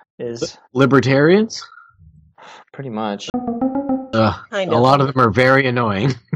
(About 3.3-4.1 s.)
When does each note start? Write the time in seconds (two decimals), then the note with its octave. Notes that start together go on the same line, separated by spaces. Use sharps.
3.34 B3
3.47 A#3
3.61 C4
3.75 C#4
3.89 C4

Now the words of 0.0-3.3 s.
is. Libertarians? Pretty much.